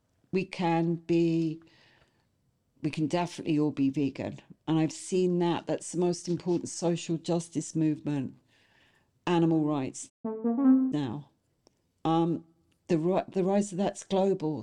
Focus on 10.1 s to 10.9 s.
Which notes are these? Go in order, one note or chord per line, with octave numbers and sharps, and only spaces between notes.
A3
A#3
C#4
C4